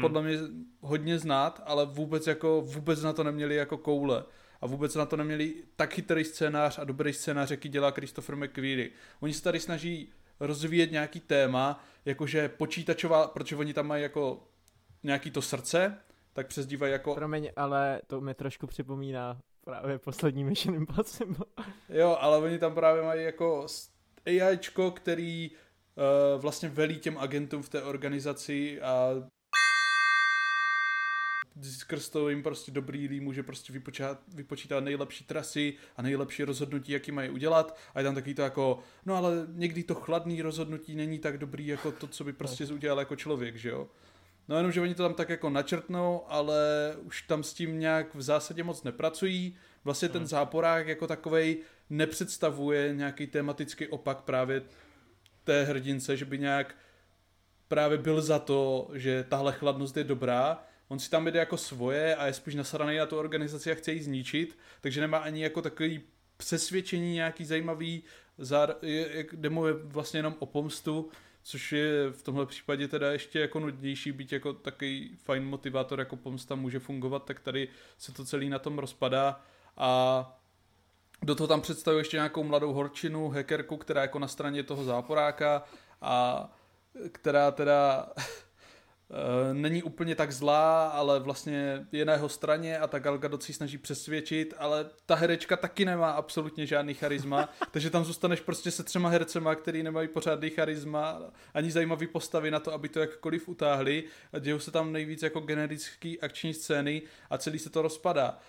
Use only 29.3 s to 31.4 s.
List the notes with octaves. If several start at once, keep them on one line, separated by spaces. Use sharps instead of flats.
D6 G6 A#6 C7